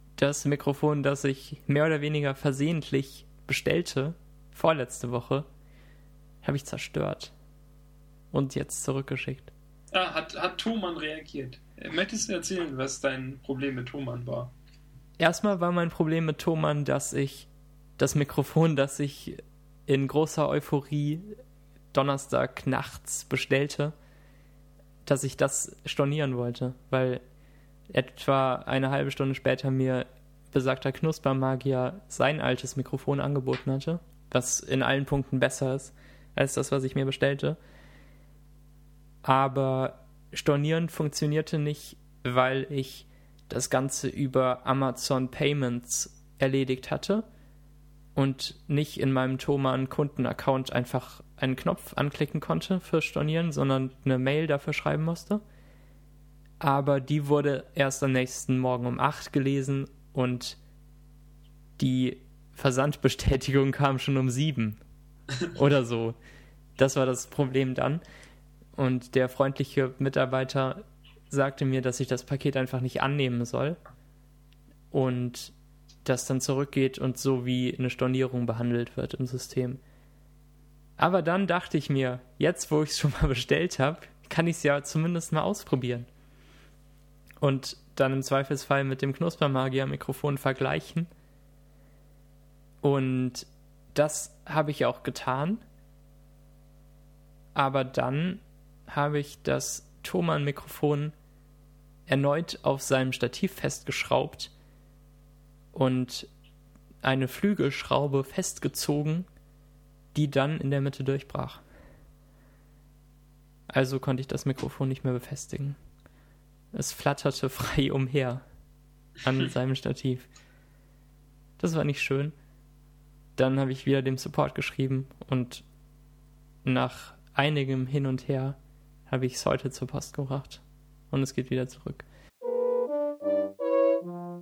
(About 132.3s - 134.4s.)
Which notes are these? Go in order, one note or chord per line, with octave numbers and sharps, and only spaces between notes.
A#3 G#4 A#4 B4
D4
G2 D4 D#4 D5
E4 B4 C#5
F3